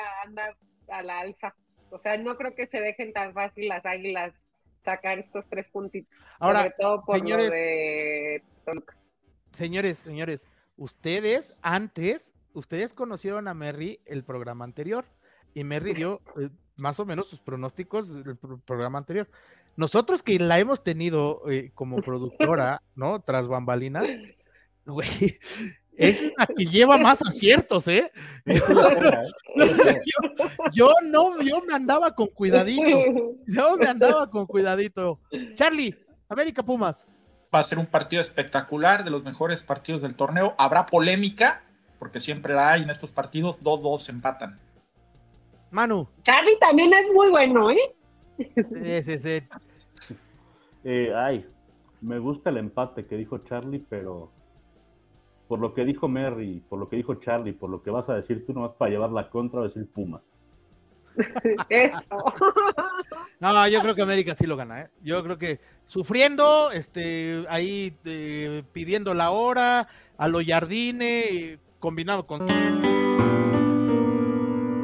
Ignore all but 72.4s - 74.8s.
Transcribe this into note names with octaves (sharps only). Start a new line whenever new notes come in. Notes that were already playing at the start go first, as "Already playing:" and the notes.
Already playing: F#3
G#3 D4
G3 B3
A#2
D4
A#3